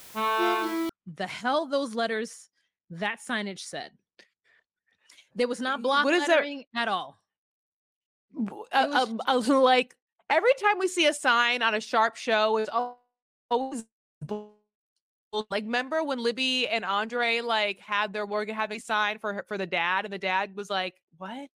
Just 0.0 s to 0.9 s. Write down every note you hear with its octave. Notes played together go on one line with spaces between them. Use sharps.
A3
F4
E4